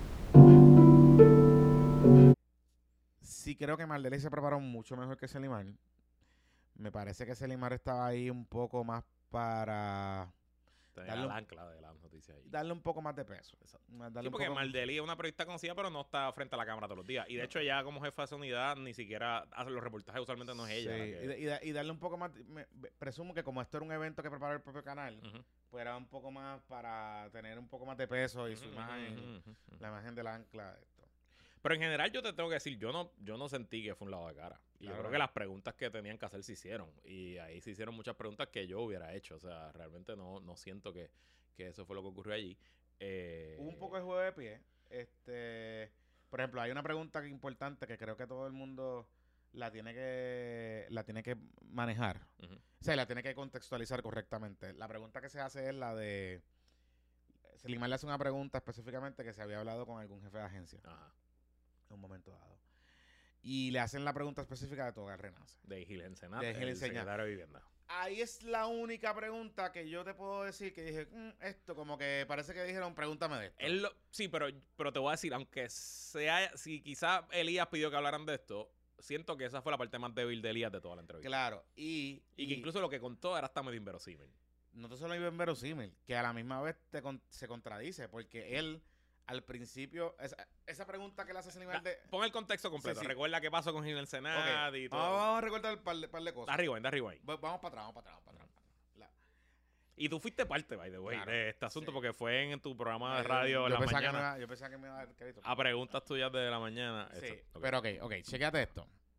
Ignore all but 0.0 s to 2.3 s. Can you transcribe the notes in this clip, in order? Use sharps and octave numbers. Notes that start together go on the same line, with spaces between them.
F#2 D3 G3 B3 F4
E4
A4
C#3 F#3 B3